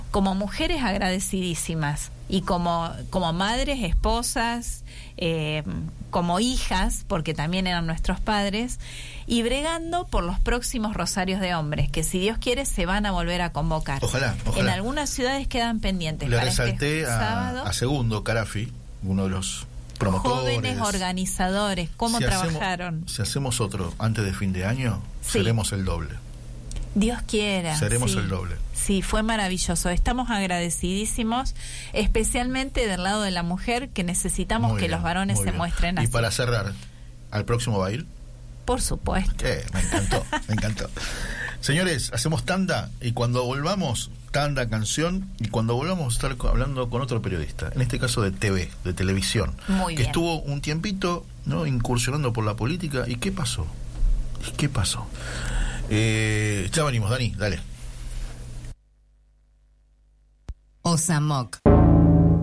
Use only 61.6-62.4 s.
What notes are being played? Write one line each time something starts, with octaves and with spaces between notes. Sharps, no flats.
A1 E2 D3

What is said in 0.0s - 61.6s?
como mujeres agradecidísimas y como, como madres, esposas, eh, como hijas, porque también eran nuestros padres, y bregando por los próximos rosarios de hombres, que si Dios quiere se van a volver a convocar. Ojalá, ojalá. En algunas ciudades quedan pendientes. Le este resalté a, a Segundo Carafi, uno de los promotores. Jóvenes organizadores, cómo Si hacemos- trabajaron. si hacemos otro antes de fin de año, Sí. seremos el doble. Dios quiera. Seremos sí. el doble. Sí, fue maravilloso. Estamos agradecidísimos, especialmente del lado de la mujer, que necesitamos Muy que bien, los varones se bien. muestren Y así. para cerrar, ¿al próximo ir? Por supuesto. Eh, me encantó, me encantó. Señores, hacemos tanda y cuando volvamos, tanda, canción, y cuando volvamos a estar hablando con otro periodista, en este caso de TV, de televisión, Muy que bien. estuvo un tiempito ¿no? incursionando por la política. ¿Y qué pasó? ¿Y qué pasó? Eh, ya venimos, Dani, dale. Osamoc,